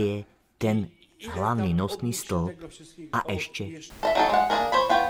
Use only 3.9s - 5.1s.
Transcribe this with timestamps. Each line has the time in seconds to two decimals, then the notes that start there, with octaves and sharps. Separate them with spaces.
4.03 A4 D#5 E5
4.15 F#3 D#4 A4
4.30 G#3 F#5
4.50 A#3 C#4 D4 G#4 A#4
4.72 C5 C#5 B5
4.90 B3 F4 C#5 G5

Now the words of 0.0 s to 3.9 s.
je ten hlavný nosný stĺp a ešte